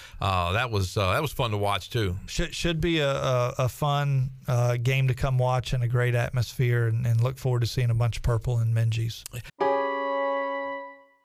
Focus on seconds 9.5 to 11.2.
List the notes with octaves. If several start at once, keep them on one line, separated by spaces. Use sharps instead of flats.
C#4 G4 G#4 C#5 G#5 B5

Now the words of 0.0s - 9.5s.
uh, that was uh, that was fun to watch too. Should should be a, a, a fun uh, game to come watch and a great atmosphere, and, and, look forward to seeing a bunch of purple and Minges.